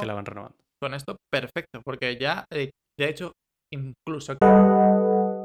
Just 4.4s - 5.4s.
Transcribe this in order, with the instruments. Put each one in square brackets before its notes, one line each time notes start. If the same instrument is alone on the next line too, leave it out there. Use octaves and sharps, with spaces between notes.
[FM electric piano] G3 A4 B4 D#5 F#5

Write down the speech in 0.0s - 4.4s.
la van renovando con esto, perfecto, porque ya, eh, de hecho, incluso